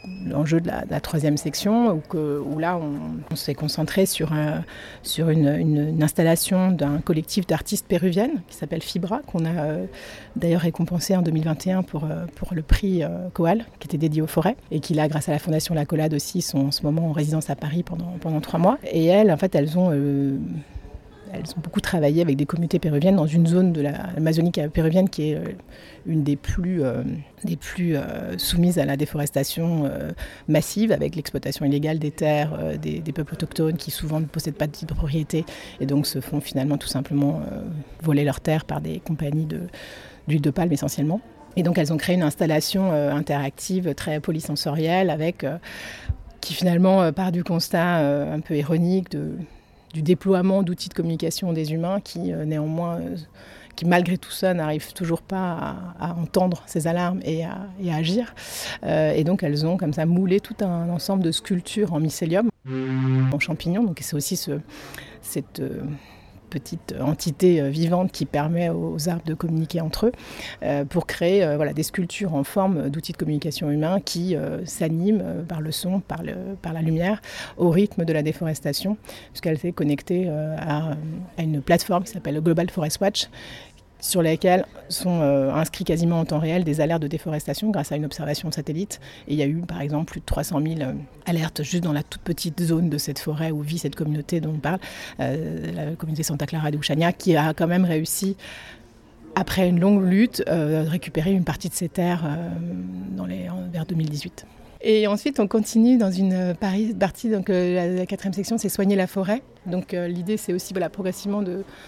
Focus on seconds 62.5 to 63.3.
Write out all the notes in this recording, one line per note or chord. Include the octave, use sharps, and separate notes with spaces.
C3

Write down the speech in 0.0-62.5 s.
l'enjeu de, la, troisième section, où, là on, s'est concentré sur, sur une, installation d'un collectif d'artistes péruviennes qui s'appelle Fibra, qu'on a euh, d'ailleurs récompensé en 2021 pour, euh, pour le prix euh, Coal, qui était dédié aux forêts, et qui là, grâce à la Fondation La Collade aussi, sont en ce moment en résidence à Paris pendant, pendant trois mois. Et elles, en fait, elles ont elles ont beaucoup travaillé avec des communautés péruviennes dans une zone de l'Amazonie péruvienne qui est euh, une des plus, euh, des plus euh, soumises à la déforestation massive, avec l'exploitation illégale des terres des, peuples autochtones qui souvent ne possèdent pas de propriété et donc se font finalement tout simplement voler leurs terres par des compagnies d'huile de, de palme essentiellement. Et donc elles ont créé une installation interactive très polysensorielle avec qui finalement part du constat un peu ironique de du déploiement d'outils de communication des humains qui euh, néanmoins euh, qui malgré tout ça n'arrivent toujours pas à, entendre ces alarmes et à, agir. Euh, et donc elles ont comme ça moulé tout un ensemble de sculptures en mycélium